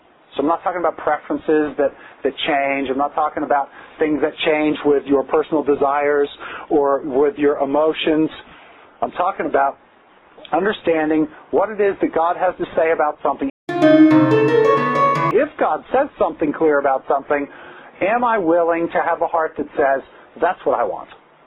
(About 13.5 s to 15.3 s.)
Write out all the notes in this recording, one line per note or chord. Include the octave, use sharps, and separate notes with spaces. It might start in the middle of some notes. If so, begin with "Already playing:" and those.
F4
D#4
C3
A4
A#4
C#5
B3
C#5
E3